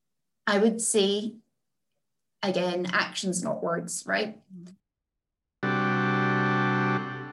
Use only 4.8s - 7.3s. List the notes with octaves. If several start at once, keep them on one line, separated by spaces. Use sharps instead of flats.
C3 G3 D4 F#4 A4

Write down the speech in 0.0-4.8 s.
I would say, again, actions, not words, right?